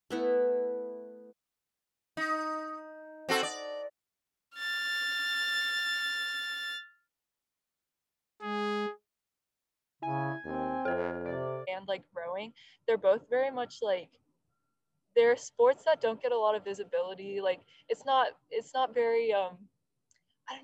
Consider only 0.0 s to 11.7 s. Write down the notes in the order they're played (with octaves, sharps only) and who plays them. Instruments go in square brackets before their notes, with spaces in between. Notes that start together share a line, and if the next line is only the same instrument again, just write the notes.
[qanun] A3 B3 E4
[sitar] D#4
C4 F#4 A4
D5
[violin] F6 A6
[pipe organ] G#3 [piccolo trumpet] G#4
[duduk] C#3 [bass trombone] E4 [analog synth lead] G#5
[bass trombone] D#2 [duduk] C4
[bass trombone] F2 [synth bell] A4 C5
[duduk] C3 [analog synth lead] D5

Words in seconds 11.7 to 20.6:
and like rowing they're both very much like they're sports that don't get a lot of visibility like it's not it's not very um I don't